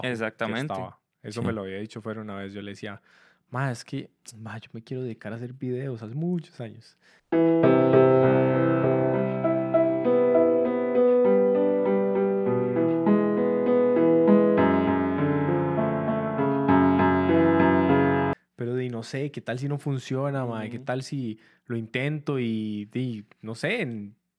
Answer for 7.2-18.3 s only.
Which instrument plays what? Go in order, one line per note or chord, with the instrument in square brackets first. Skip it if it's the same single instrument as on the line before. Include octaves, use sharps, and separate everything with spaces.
[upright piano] E3
C3
C3
C2
E3
C3
G3
E4
E4
B3
E4
B3
B3
G3
D4
G3
G3
B2
E3
G#3
B3
B3
E3
G#3
F#2
F#2
D3
F3
A3
A3
C#3
F#2
F#2
E3
F#2
C#3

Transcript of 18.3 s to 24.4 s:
Pero de no sé, ¿qué tal si no funciona, ma? ¿Qué tal si lo intento y, di, no sé, en-